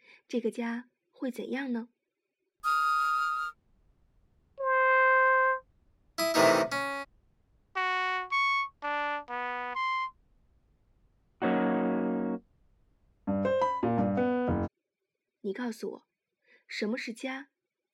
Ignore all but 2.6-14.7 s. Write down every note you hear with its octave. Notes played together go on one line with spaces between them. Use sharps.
D#6 F6
C5
E4 D#6
A2 C3 D#3 E3 D#4 E4
C#4
F#4
C#6
D4
B3
C6
F#3 A#3 C#4 D#4 F#4
G2
C5
B5
A#2
G2
B3
F#1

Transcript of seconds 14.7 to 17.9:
你告诉我，什么是家，